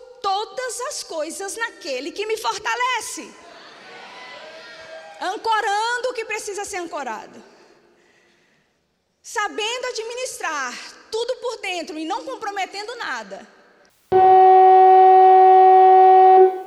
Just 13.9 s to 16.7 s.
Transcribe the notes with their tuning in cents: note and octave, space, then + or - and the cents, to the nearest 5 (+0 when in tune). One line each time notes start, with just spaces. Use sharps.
F#4 +25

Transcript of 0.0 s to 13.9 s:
todas as coisas naquele que me fortalece. Ancorando o que precisa ser ancorado. Sabendo administrar tudo por dentro e não comprometendo nada.